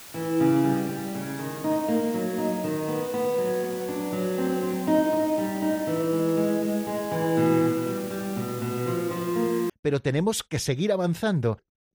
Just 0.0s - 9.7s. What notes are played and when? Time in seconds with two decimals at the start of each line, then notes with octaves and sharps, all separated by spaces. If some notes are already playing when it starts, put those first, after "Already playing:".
0.14 E3
0.40 C#3
0.64 G3
0.89 G3
1.15 C#3
1.39 D#3
1.64 D#4
1.88 A#3
2.14 F#3
2.38 D#4
2.64 D#3
2.88 B3
3.14 B3
3.38 F#3
3.63 B3
3.89 D4
4.12 F#3
4.38 C4
4.63 C4
4.87 D#4
5.13 D#4
5.38 G3
5.62 D#4
5.87 E3
6.12 G#3
6.37 G#3
6.62 G#3
6.87 G#3
7.11 E3
7.37 B2
7.61 B2
7.86 G3
8.11 G3
8.36 B2
8.61 B2
8.86 F3
9.10 F3
9.36 A#3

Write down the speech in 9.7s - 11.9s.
Pero tenemos que seguir avanzando.